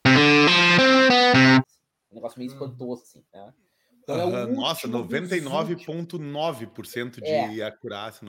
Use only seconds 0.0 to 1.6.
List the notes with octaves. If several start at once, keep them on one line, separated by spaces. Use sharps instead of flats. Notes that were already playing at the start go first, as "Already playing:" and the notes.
C3
D3
F3
C4
B3
C3